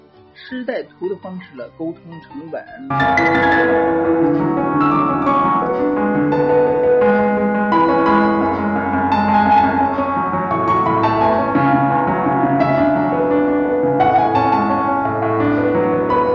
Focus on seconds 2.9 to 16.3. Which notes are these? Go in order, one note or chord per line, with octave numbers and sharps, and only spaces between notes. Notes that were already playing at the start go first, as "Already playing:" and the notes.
Already playing: C#3 D6
F#2 A6
E3 B6
F#2 A6
G#6
B3 A6
F#2
E3
E3
D3
F#3
C#4
D3
E6
F#3 D6
C#4
D6
C#4 C#6
F#3
B3
D4
G#3
D3
B3 A5
B3
B3
B3
G#3
G#3
G#3
G#3
E3 B5
C#4
G#3 B5
G#3
F#2
G#3
F#2
F#2
G#3 A5
G#3
G#5
F#2 G#5
A5
F#2
C#4
C#4
F#3
F#3
A2 C#6
F#3 C#6
A2 B5
A3 A5
E2 G#5
C#4
C#3
C#3
E2
F#3
C#3
C#3
C#3 E5
D4
F#3
B3
D4
D4
B3
C#3
A2 F#5
A2 G#5
C#4 A5
G#3 A5
C#4
C#4
A2
A2
D4
B3
F#3
B3
B3 B5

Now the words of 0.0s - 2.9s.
师带徒的方式了，沟通成本